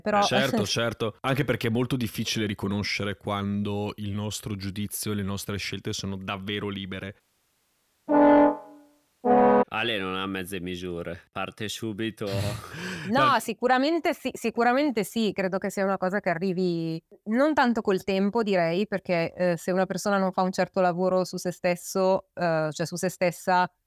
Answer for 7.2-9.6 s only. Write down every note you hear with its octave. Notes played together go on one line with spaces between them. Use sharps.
D3 G#3 B3 D4
C#3 G#3 B3